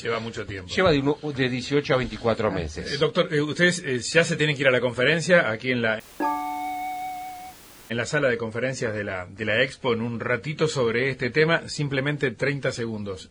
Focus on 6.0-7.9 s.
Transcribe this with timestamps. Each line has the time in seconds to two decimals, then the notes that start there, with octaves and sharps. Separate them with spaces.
6.20 D4 F#5 A5 D6